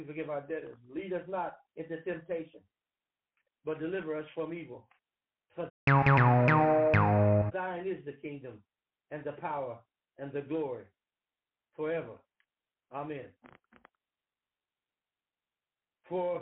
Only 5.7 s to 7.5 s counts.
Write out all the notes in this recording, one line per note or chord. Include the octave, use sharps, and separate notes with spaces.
C#3
C#3
B2
D#3
G#2